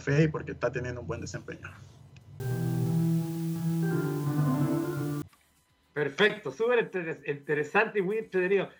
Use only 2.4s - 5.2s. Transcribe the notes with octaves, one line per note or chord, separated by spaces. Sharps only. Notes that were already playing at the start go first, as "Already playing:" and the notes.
Already playing: B2 G4
E3
E3
E3
E3
G4
D3 F4
D3 D4
B3
C4
D4
D3 E4
F4
D3